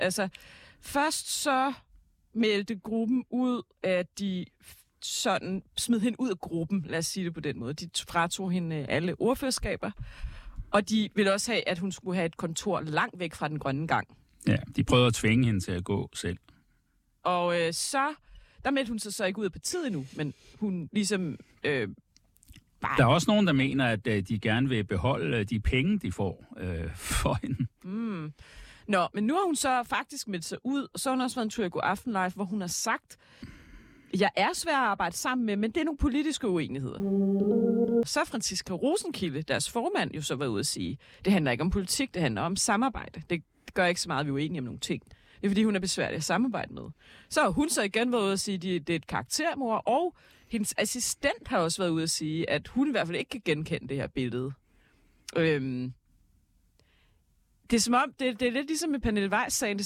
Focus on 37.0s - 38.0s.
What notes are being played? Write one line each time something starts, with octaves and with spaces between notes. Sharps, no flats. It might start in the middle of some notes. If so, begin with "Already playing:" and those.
Already playing: G3
G#3
A#3
A#3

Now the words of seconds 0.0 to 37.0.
Altså, først så meldte gruppen ud, at de sådan smed hende ud af gruppen, lad os sige det på den måde. De fratog hende øh, alle ordførerskaber, og de ville også have, at hun skulle have et kontor langt væk fra den grønne gang. Ja, de prøvede at tvinge hende til at gå selv. Og øh, så, der meldte hun sig så ikke ud af partiet endnu, men hun ligesom... Øh, bare, Der er også nogen, der mener, at øh, de gerne vil beholde øh, de penge, de får øh, for hende. Mm. Nå, men nu har hun så faktisk meldt sig ud, og så har hun også været en tur i God Aften Live, hvor hun har sagt, jeg er svær at arbejde sammen med, men det er nogle politiske uenigheder.